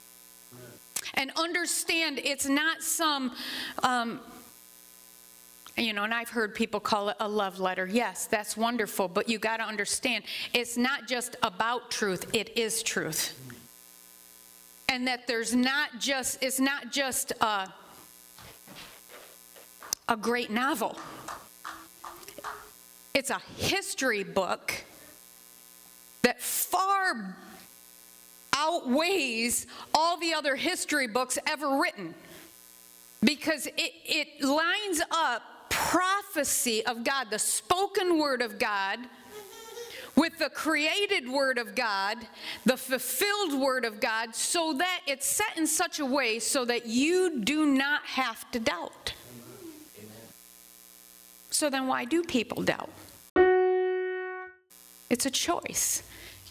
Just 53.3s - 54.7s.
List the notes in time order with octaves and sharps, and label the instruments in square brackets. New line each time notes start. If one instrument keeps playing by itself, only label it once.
[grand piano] F#4